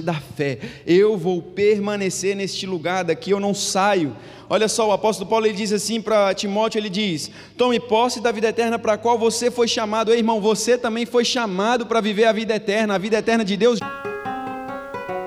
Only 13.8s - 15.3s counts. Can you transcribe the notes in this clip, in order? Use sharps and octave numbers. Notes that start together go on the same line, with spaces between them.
C#4
G#4
C4
C5
C#4
B4
F#3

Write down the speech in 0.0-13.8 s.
da fé. Eu vou permanecer neste lugar, daqui eu não saio. Olha só, o apóstolo Paulo ele diz assim para Timóteo, ele diz: "Tome posse da vida eterna para a qual você foi chamado". Ei, irmão, você também foi chamado para viver a vida eterna. A vida eterna de Deus